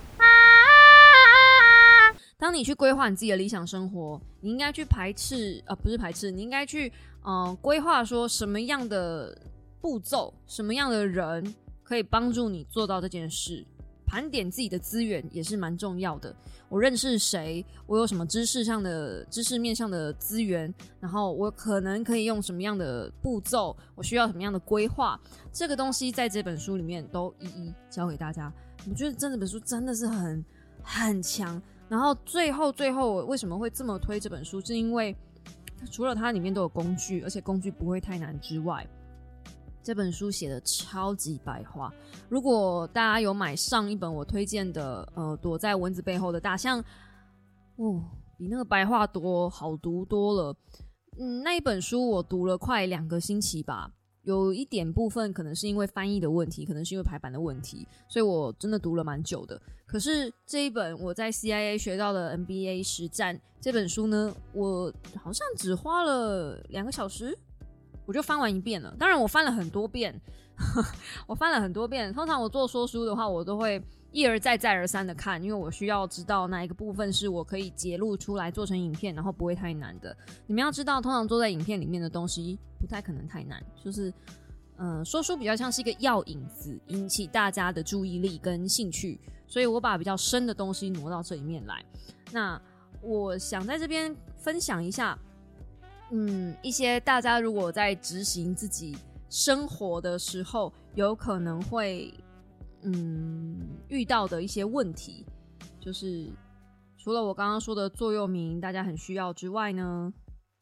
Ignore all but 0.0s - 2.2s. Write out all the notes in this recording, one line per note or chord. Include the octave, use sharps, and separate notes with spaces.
A#4
D5
C5
A#4
C5
A#4
A4